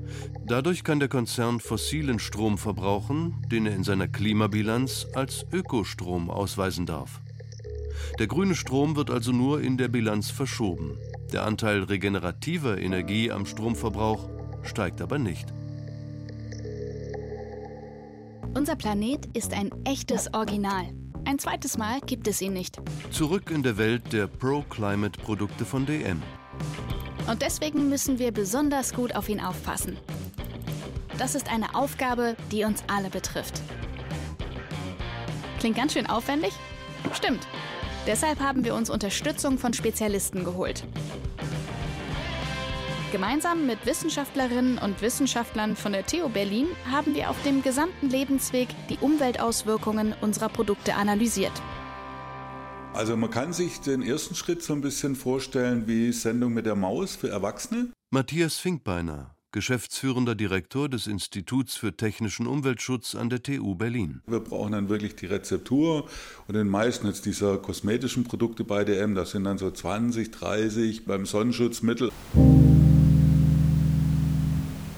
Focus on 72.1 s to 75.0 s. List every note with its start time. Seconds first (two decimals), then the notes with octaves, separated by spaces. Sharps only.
72.34 D2 C3 D#3 G3 C4